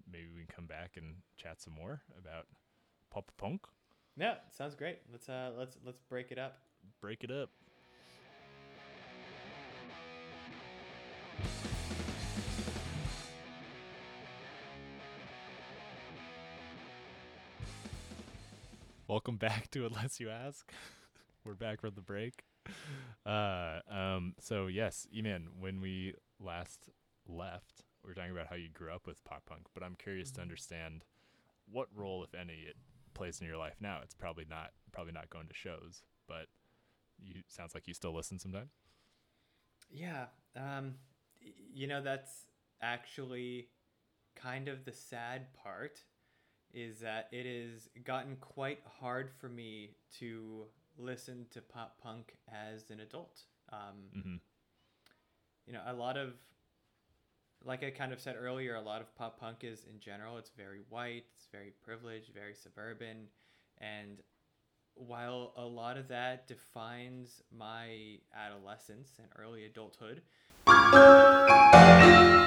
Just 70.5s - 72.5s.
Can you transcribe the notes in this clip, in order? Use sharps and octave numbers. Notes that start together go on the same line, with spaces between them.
C#6 D6 F6 G#6
C#4 E6 G6
G#5 C#6 D7 D#7
F1 D5 F5 F#5
F4 E6 A#6 E7